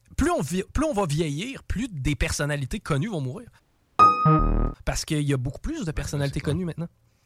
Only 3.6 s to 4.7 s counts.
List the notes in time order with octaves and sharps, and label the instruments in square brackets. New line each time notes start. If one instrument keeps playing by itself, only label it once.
[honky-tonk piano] D#6
[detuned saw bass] D#3
D#1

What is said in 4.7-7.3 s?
Parce qu'il y a beaucoup plus de personnalités connues maintenant.